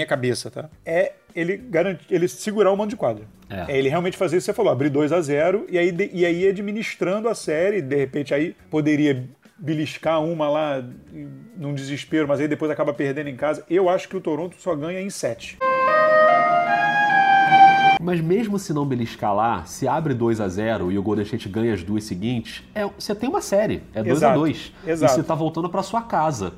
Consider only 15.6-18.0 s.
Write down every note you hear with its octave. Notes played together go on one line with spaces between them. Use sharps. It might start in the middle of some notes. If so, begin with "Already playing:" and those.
Already playing: C5
D#5
F5
G#5
G5
G5